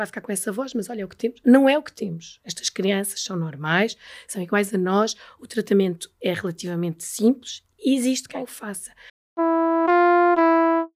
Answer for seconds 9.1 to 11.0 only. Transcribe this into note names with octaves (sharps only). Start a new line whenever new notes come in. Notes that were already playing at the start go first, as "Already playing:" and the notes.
E4
F4
E4